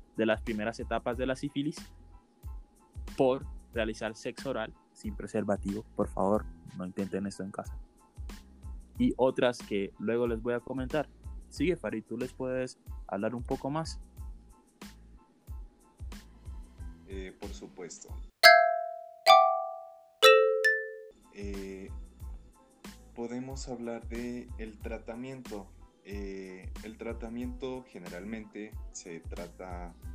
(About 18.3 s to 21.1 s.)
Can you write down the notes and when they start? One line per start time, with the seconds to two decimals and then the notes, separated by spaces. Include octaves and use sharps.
18.43 E5 F5 E6 G6 G#6 C7
19.27 E5 F#5 G5 D6
20.23 A4 C5 E6 A#6 E7
20.65 A6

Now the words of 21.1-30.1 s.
Eh, podemos hablar de el tratamiento. Eh, el tratamiento generalmente se trata